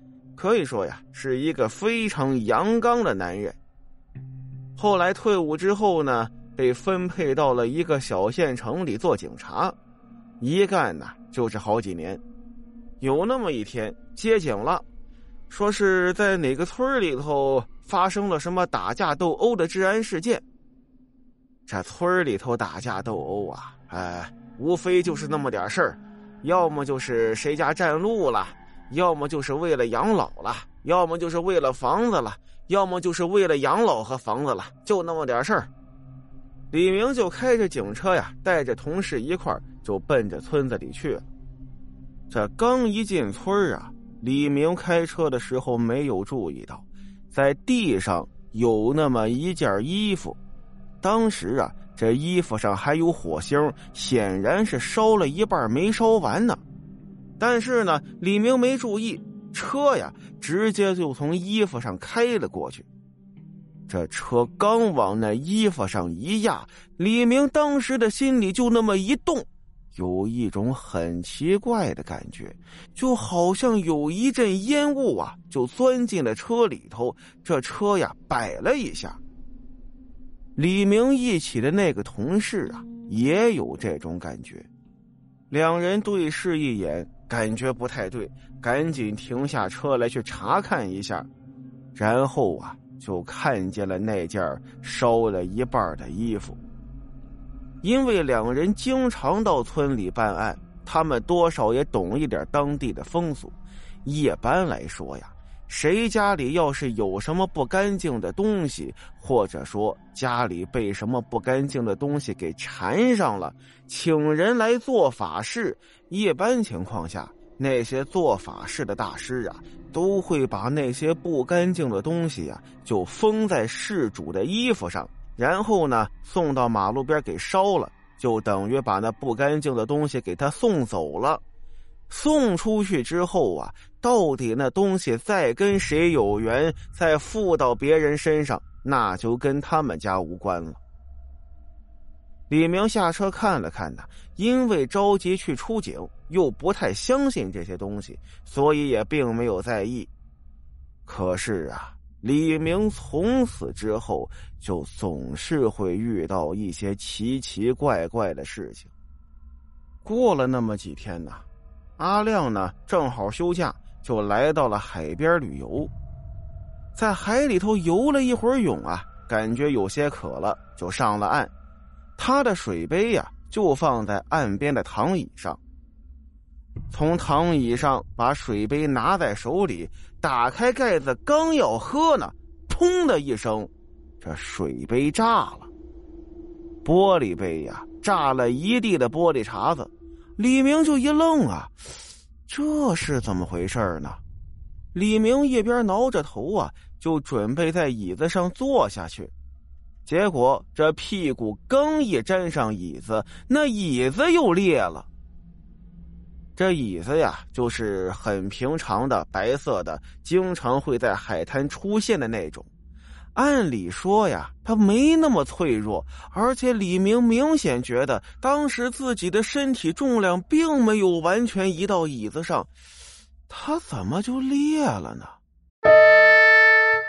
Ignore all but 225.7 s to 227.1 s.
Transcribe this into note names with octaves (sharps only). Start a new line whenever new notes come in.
A4 D#5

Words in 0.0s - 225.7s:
可以说呀，是一个非常阳刚的男人。后来退伍之后呢，被分配到了一个小县城里做警察，一干呢就是好几年。有那么一天接警了，说是在哪个村里头发生了什么打架斗殴的治安事件。这村里头打架斗殴啊，哎，无非就是那么点事儿，要么就是谁家占路了。要么就是为了养老了，要么就是为了房子了，要么就是为了养老和房子了，就那么点事儿。李明就开着警车呀，带着同事一块就奔着村子里去了。这刚一进村啊，李明开车的时候没有注意到，在地上有那么一件衣服，当时啊，这衣服上还有火星，显然是烧了一半没烧完呢。但是呢，李明没注意，车呀直接就从衣服上开了过去。这车刚往那衣服上一压，李明当时的心里就那么一动，有一种很奇怪的感觉，就好像有一阵烟雾啊，就钻进了车里头。这车呀摆了一下。李明一起的那个同事啊，也有这种感觉，两人对视一眼。感觉不太对，赶紧停下车来去查看一下，然后啊，就看见了那件烧了一半的衣服。因为两人经常到村里办案，他们多少也懂一点当地的风俗。一般来说呀。谁家里要是有什么不干净的东西，或者说家里被什么不干净的东西给缠上了，请人来做法事。一般情况下，那些做法事的大师啊，都会把那些不干净的东西呀，就封在事主的衣服上，然后呢，送到马路边给烧了，就等于把那不干净的东西给他送走了。送出去之后啊，到底那东西再跟谁有缘，再附到别人身上，那就跟他们家无关了。李明下车看了看呢，因为着急去出警，又不太相信这些东西，所以也并没有在意。可是啊，李明从此之后就总是会遇到一些奇奇怪怪的事情。过了那么几天呢。阿亮呢，正好休假，就来到了海边旅游。在海里头游了一会儿泳啊，感觉有些渴了，就上了岸。他的水杯呀，就放在岸边的躺椅上。从躺椅上把水杯拿在手里，打开盖子，刚要喝呢，砰的一声，这水杯炸了，玻璃杯呀，炸了一地的玻璃碴子。李明就一愣啊，这是怎么回事呢？李明一边挠着头啊，就准备在椅子上坐下去，结果这屁股刚一沾上椅子，那椅子又裂了。这椅子呀，就是很平常的白色的，经常会在海滩出现的那种。按理说呀，他没那么脆弱，而且李明明显觉得当时自己的身体重量并没有完全移到椅子上，他怎么就裂了呢？